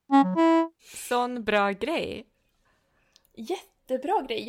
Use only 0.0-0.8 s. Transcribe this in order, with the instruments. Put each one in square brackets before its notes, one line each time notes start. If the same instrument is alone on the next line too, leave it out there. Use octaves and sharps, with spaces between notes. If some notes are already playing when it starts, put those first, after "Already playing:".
[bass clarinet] C#4
F#3
E4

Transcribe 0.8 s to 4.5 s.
Sån bra grej. Jättebra grej.